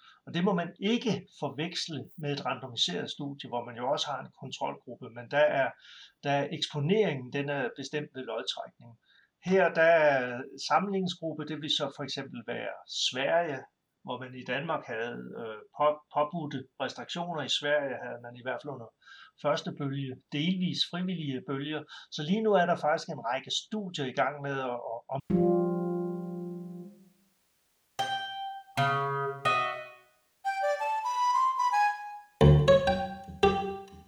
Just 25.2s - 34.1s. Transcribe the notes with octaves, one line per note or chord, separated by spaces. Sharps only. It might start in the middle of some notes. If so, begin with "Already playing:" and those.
F3 G3 F4
G5
C#3
F#4 D#5 E5
G5
D5
A5
B5
C6
B5
G#5
D2
C#5
G5
G4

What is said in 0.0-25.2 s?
Og det må man ikke forveksle med et randomiseret studie, hvor man jo også har en kontrolgruppe, men der er, der er eksponeringen, den er bestemt ved lodtrækning. Her der er samlingsgruppe, det vil så for eksempel være Sverige, hvor man i Danmark havde øh, påbudte restriktioner. I Sverige havde man i hvert fald under første bølge delvis frivillige bølger. Så lige nu er der faktisk en række studier i gang med at, at, at